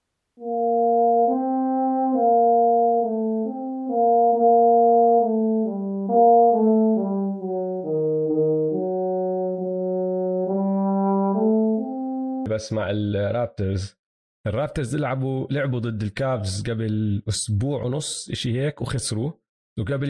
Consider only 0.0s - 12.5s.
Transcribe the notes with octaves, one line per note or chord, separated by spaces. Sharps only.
A#3
C4
A#3
A3
C4
A#3
A#3
A3
G3
A#3
A3
G3
F#3
D#3
D#3
F#3
F#3
G3
A3
C4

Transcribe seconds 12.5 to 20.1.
بس مع الرابترز؟ الرابترز لعبوا لعبوا ضد الكافز قبل أسبوع ونص شيء هيك وخسروا. وقبل